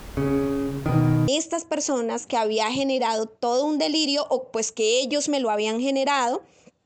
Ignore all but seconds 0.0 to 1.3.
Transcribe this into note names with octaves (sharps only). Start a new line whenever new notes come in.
C#3
B2 D#3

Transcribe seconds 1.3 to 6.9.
estas personas que había generado todo un delirio o pues que ellos me lo habían generado